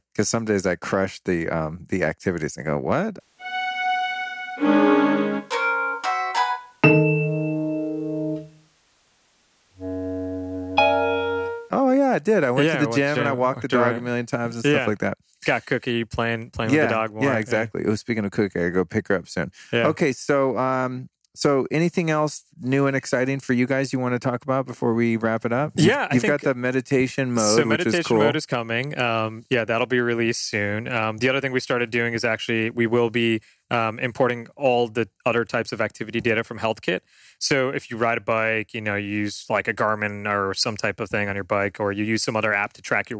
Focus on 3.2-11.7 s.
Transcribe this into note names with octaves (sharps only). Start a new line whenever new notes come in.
F#5
D#3 G#3 C#4 D4
C#4 A#4 C5
F#4 C5 E5
B4 F#5 G#5 A#5
D#3 A4 E7
F#2
A#4 D5 E5 G#5